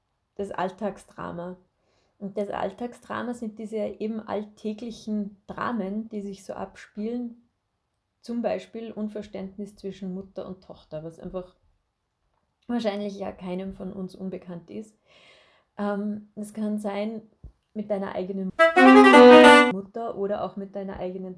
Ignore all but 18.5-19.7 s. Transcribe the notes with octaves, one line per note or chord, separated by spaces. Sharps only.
E4
C4 F#4
G4
G#4
G4
B3 D4
D#4
D4